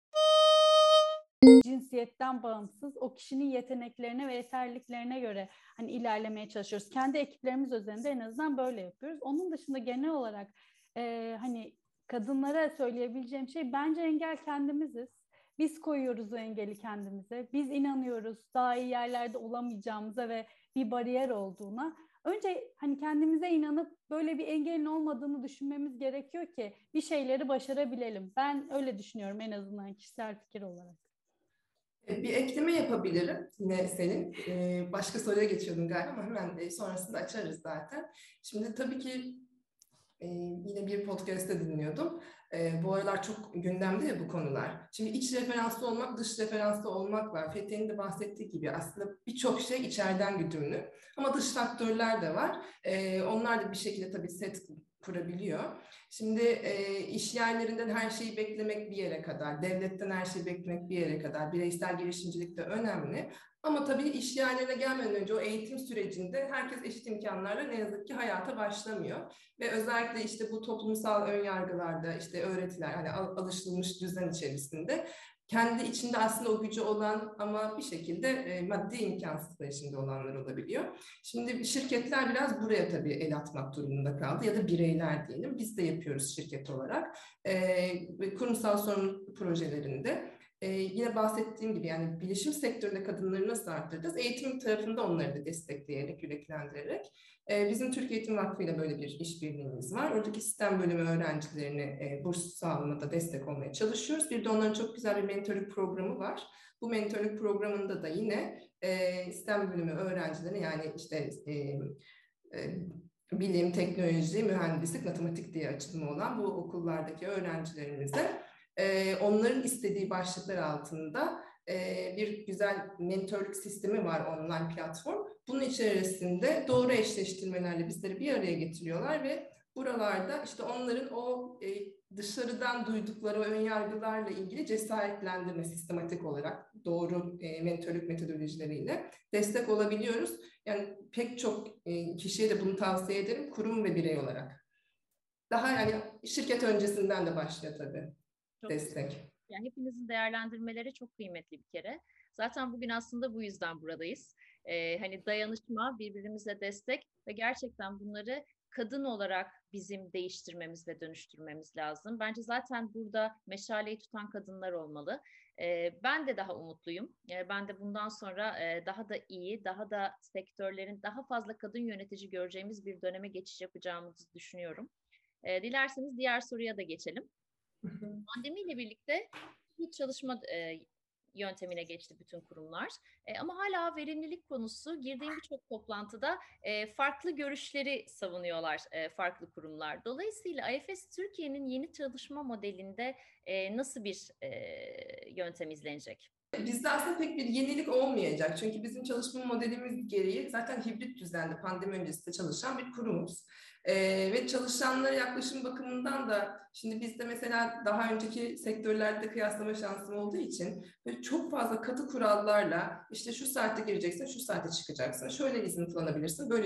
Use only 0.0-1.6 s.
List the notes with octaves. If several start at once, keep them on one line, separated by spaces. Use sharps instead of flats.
D#5
C4 A#4